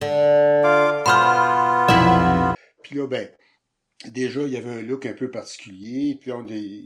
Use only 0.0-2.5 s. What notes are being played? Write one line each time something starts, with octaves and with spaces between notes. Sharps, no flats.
D3
F4 F5 D6
B2 B3 F4 C5 B5 C6 F6
B1 F2 C3 E4 E5 F#5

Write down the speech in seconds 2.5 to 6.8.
puis là, ben, déjà, il y avait un look un peu particulier, puis on,